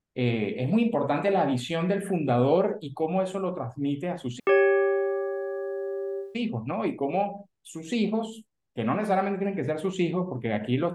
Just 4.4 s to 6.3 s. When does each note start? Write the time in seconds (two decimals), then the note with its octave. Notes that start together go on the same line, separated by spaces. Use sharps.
4.47 G4 C#5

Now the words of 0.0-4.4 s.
eh, es muy importante la visión del fundador y cómo eso lo transmite a sus